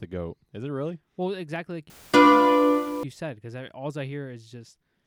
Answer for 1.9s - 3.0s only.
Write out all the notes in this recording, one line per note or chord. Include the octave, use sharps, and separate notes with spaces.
D4 F4 B4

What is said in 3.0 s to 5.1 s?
you said, because all I hear is just,